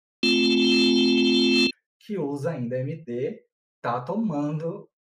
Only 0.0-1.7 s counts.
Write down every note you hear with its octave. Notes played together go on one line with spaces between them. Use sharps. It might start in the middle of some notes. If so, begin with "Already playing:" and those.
A3 C4 F4